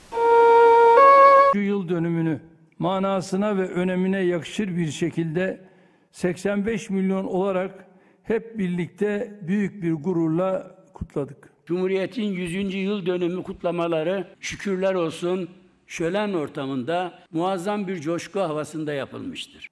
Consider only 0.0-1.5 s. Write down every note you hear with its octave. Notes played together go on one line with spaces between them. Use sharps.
A#4
C#5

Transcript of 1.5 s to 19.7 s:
yıl dönümünü manasına ve önemine yakışır bir şekilde 85 milyon olarak hep birlikte büyük bir gururla kutladık. Cumhuriyet'in 100. yıl dönümü kutlamaları şükürler olsun şölen ortamında muazzam bir coşku havasında yapılmıştır.